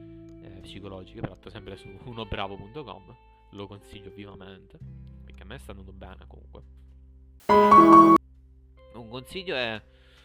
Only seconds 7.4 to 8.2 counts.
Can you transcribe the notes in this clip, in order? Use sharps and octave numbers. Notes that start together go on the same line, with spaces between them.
G#3 B5
C#6
E3
C#6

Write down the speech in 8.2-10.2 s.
Un consiglio è,